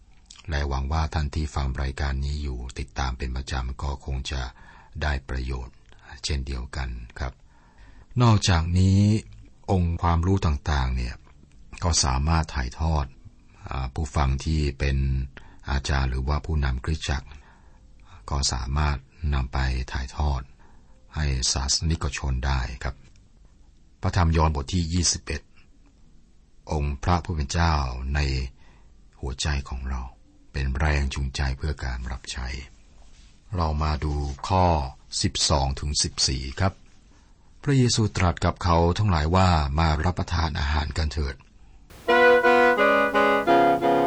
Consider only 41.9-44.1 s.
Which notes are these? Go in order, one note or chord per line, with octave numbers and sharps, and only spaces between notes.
B3 F4 B4
B3 F4 B4
G#3 C#4 G#4 B4 D5
G#3 C#4 G#4 B4 D5
C#3 F3 B3 F4
C#3 F3 B3 F4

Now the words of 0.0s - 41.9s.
และหวังว่าท่านที่ฟังรายการนี้อยู่ติดตามเป็นประจำก็คงจะได้ประโยชน์เช่นเดียวกันครับนอกจากนี้องค์ความรู้ต่างๆเนี่ยก็สามารถถ่ายทอดอผู้ฟังที่เป็นอาจารย์หรือว่าผู้นำคริสตจักรก็สามารถนำไปถ่ายทอดให้ศาสนิกชนได้ครับพระธรรมยอห์นบทที่ 21 องค์พระผู้เป็นเจ้า ในหัวใจของเราเป็นแรงจูงใจเพื่อการรับใช้เรามาดูข้อ 12ถึง 14 ครับ พระเยซูตรัสกับเขาทั้งหลายว่ามารับประทานอาหารกันเถิด